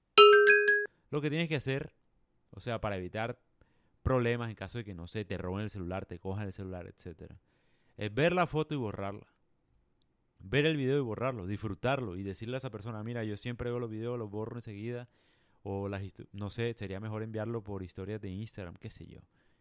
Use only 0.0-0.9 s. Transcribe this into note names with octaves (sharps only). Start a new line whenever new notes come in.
G#4 E6 D#7 F7 G7
G6
G6 G#6 D#7
G#6